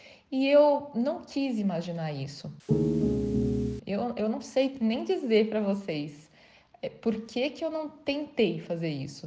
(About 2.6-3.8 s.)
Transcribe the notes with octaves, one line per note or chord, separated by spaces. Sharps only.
D#2 D#3 A3 E4 G#4
C#2 B2 G#3
C#2 B2 G#3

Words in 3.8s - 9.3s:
Eu, eu não sei nem dizer para vocês é, por que, que eu não tentei fazer isso.